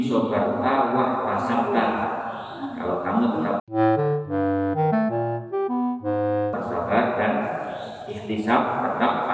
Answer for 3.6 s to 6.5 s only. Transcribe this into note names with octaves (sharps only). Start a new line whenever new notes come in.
A2
D3
G2
D#3
A3
A#2
G4
B3
G#2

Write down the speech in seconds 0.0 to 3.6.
sobarta wa tasabta kalau kamu tetap